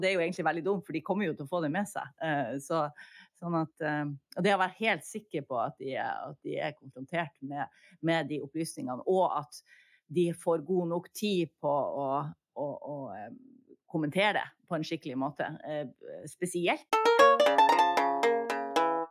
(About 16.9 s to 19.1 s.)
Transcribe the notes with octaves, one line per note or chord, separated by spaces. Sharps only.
A4
A#4
A#3 C#5
D5
C#3
A5
F3 A#5
A5
C#3
A#3
C#3
E3